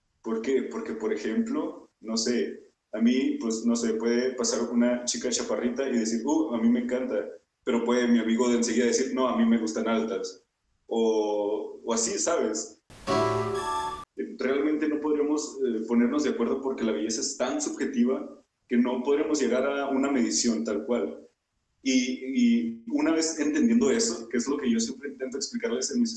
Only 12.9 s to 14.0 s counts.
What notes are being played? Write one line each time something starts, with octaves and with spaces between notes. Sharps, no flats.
A2 D3 C#4 E4 F#4 G4 E5
A5 D6 G#6